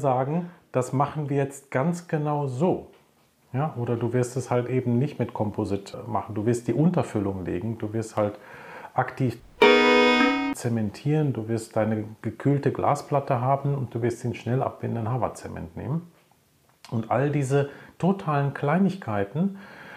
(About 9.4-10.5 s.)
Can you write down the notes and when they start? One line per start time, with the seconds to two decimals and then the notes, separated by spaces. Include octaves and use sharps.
9.62 B3 D#4 G#4 A#4 B4
10.20 C#4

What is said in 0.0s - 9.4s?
sagen, das machen wir jetzt ganz genau so. Ja, oder du wirst es halt eben nicht mit Komposit machen. Du wirst die Unterfüllung legen, du wirst halt aktiv